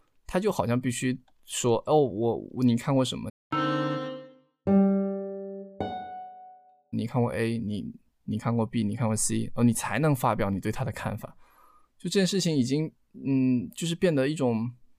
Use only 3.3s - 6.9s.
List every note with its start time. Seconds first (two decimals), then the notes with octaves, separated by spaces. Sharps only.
3.52 D3 A#3 C4 D#4 E6
4.67 G3
5.80 F#5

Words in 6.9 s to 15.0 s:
你看过 A，你你看过 B，你看过 C，哦，你才能发表你对他的看法。就这件事情已经，嗯，就是变得一种